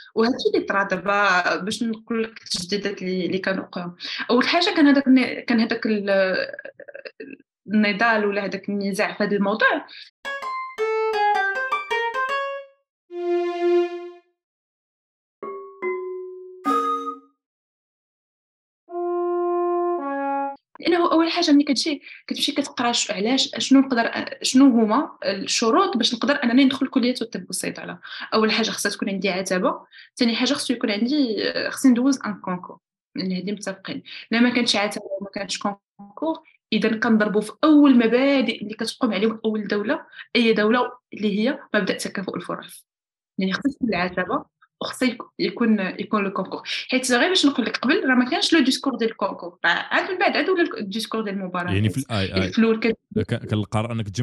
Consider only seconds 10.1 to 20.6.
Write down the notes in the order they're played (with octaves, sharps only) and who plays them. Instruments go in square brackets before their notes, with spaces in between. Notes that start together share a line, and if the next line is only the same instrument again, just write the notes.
[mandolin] C#5
C6
A4
G#4
G4
C5
D6
A#4
C5
C#5
[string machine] F4
[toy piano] G4
F#4
[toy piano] C#4 A#4 [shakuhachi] D#6
[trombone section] F4
C#4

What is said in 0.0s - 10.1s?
وهذا الشيء اللي طرا دابا باش نقول لك التجديدات اللي كانوا وقعوا أول حاجة كان هذاك كان هذاك النضال ولا هذاك النزاع في هذا الموضوع